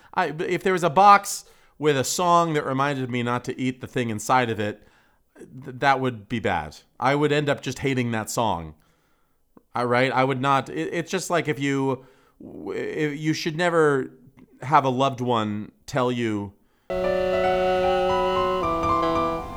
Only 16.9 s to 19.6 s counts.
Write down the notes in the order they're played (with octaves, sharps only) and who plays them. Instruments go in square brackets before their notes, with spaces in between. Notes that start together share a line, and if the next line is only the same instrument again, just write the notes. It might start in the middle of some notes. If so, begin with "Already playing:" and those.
Already playing: [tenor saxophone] F#3 [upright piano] E5
[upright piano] D5
E5
F#5
G5
B5
C6
[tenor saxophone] E3 [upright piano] D6
[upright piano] D6
C6
[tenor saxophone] E3
[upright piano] D6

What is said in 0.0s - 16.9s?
I if there was a box with a song that reminded me not to eat the thing inside of it, th- that would be bad. I would end up just hating that song. All right, I would not. It, it's just like if you, if you should never have a loved one tell you,